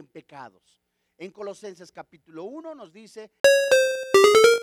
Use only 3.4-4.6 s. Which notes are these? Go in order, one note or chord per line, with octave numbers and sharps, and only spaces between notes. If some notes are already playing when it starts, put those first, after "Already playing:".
C#5
C5
G4
G#4
A4
A#4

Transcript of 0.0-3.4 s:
en pecados. En Colosenses capítulo 1 nos dice